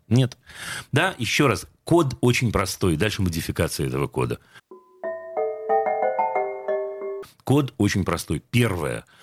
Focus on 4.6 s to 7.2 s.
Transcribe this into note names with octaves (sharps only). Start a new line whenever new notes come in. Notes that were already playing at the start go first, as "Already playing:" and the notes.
F#4
F#4 E5
A4 D#5 F#5
A4 E5 G5
D#5 F#5
C5 D#5 F#5
F#5 A5
G4 D#5 F#5
G4 D#5
G4